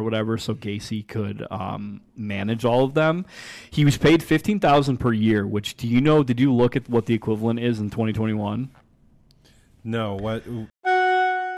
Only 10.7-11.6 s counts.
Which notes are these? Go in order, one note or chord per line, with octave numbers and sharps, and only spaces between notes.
F#4 F#5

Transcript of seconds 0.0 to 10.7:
or whatever, so Gacy could um, manage all of them. He was paid fifteen thousand per year. Which do you know? Did you look at what the equivalent is in twenty twenty one? No, what